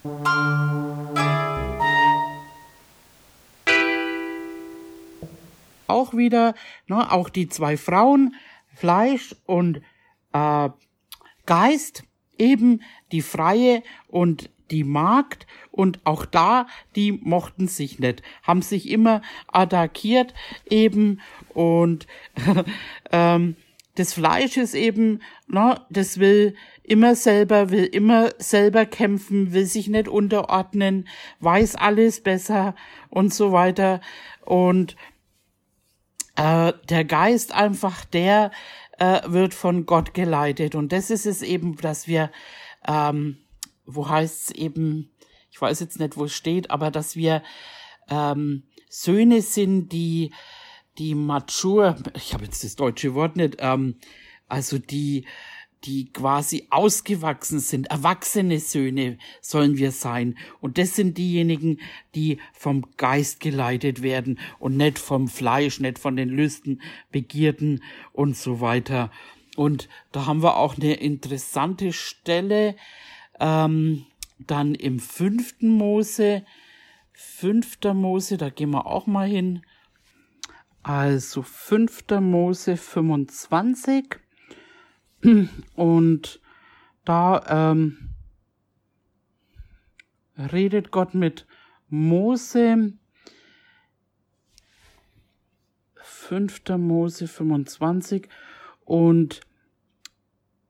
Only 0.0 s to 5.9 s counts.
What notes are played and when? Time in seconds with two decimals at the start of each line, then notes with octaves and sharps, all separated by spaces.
0.05 D3
0.25 C6 D6 F6
1.16 E4 G#4 D5
1.56 C2
1.80 D3 A#5
3.67 E4 G4 B4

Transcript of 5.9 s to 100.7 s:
auch wieder, ne, auch die zwei Frauen, Fleisch und äh, Geist, eben die Freie und die Magd und auch da, die mochten sich nicht, haben sich immer attackiert eben und ähm, das Fleisch ist eben, na, das will immer selber, will immer selber kämpfen, will sich nicht unterordnen, weiß alles besser und so weiter. Und äh, der Geist einfach, der äh, wird von Gott geleitet. Und das ist es eben, dass wir, ähm, wo heißt es eben, ich weiß jetzt nicht, wo es steht, aber dass wir ähm, Söhne sind, die die mature, ich habe jetzt das deutsche Wort nicht, ähm, also die, die quasi ausgewachsen sind, erwachsene Söhne sollen wir sein. Und das sind diejenigen, die vom Geist geleitet werden und nicht vom Fleisch, nicht von den Lüsten, Begierden und so weiter. Und da haben wir auch eine interessante Stelle, ähm, dann im fünften Mose, fünfter Mose, da gehen wir auch mal hin. Also 5. Mose 25. Und da ähm, redet Gott mit Mose. 5. Mose 25. Und